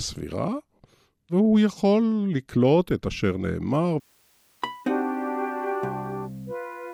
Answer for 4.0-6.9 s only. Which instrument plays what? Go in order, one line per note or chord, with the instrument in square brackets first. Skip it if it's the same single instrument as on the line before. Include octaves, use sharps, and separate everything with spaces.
[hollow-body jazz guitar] B5
[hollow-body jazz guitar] C4 D#4 F#5 [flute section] D4 F#4 G4
[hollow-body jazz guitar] C2
[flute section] F4 B4